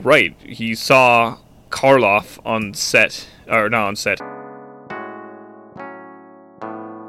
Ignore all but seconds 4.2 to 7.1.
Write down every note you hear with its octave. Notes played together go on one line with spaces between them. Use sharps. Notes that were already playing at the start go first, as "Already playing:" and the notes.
Already playing: C#3 G#3 B3 D4
A2 G#3 C#4 F#4
A2 F#3 C#4
A2 F3 B3 D4